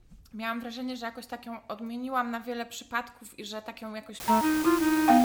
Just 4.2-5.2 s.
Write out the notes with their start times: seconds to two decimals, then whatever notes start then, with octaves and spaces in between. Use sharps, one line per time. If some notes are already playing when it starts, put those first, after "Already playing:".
4.28 A3 A#5
4.42 D#4
4.65 E4 F4
4.80 D#4
5.08 B3 F5 G5